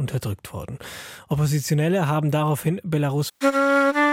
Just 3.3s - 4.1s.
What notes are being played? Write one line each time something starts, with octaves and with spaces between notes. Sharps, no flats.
C#4
C#4
D4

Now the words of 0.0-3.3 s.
unterdrückt worden. Oppositionelle haben daraufhin Belarus